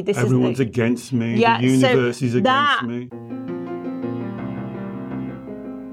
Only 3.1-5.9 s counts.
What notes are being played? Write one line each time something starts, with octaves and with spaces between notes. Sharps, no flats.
A#2
C4
F3
F4
C4
A#2
G3
C2
C2
G3
C3
C2
C4
G#3
C4